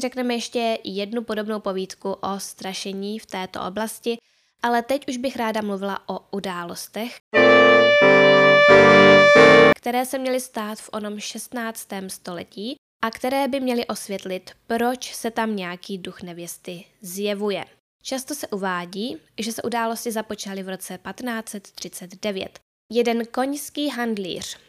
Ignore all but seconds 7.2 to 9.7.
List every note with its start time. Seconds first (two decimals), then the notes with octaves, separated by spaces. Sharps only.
7.34 A#2 A3 C4 D5
8.01 D3 G3 C4
8.68 G2 D3 G3 A#3
9.34 F#2 D#3 A3 C4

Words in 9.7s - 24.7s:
které se měly stát v onom 16. století a které by měly osvětlit, proč se tam nějaký duch nevěsty zjevuje. Často se uvádí, že se události započaly v roce 1539. Jeden koňský handlíř,